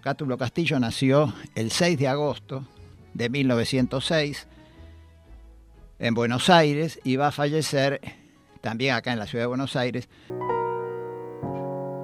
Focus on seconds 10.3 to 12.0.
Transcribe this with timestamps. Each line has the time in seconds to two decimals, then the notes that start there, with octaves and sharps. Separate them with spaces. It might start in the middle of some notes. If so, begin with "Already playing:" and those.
Already playing: B2 F#3 D#4
10.41 B5
10.49 A#4 A#5
11.43 C#3 F#3 C#4